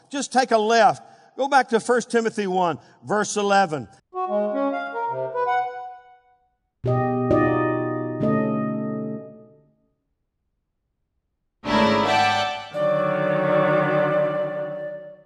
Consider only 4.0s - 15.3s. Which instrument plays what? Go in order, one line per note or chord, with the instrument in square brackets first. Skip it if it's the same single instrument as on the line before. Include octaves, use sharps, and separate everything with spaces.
[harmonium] F#4
G#3
C#4
F5
A#4
C3
B4
F#5
[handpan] B2 G4 D#5
D#4 F4 F#4 D5 D#5
D3 A3 C#4 A4 D#5
[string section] G#1 C#3 A3 D4 E4 A#4
D5 E5 F#5 G5 A5
[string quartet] D3 D#3 F#3 [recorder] D5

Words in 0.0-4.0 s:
Just take a left. Go back to 1 Timothy 1 verse 11.